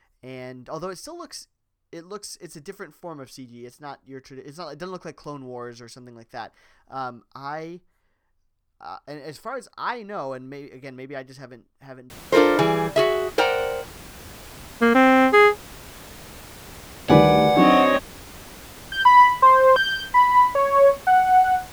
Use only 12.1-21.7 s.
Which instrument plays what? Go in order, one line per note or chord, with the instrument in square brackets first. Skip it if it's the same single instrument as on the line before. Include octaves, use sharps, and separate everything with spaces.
[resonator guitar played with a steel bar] D4 F4 A4 A#4 C5
E3 G3 G#4
F#4 G#4 E5
A#4 C5 D5 F#5 G5 A#5
[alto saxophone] A#3
C4
G#4
[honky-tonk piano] D2 D#3 G3 [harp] B4 D5 G#5 [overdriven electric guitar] F#5
[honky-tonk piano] F#3 D4 D#4 [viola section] C4 C#5 D#5
[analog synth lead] G6
B5
C5
G6
B5
C#5
F#5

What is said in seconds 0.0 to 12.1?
and although it still looks it looks it's a different form of CG. It's not your tradi- it's not it doesn't look like Clone Wars or something like that. Um, I. Uh, and as far as I know, and maybe again, maybe I just haven't haven't